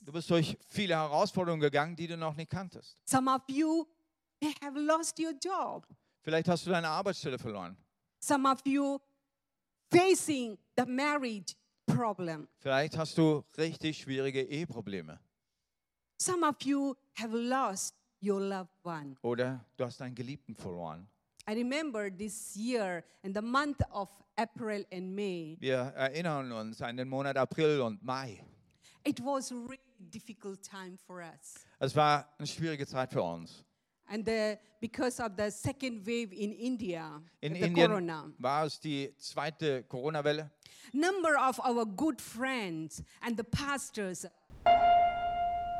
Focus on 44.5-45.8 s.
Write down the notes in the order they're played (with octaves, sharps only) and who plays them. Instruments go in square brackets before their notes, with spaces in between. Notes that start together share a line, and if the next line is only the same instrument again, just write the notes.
[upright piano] F5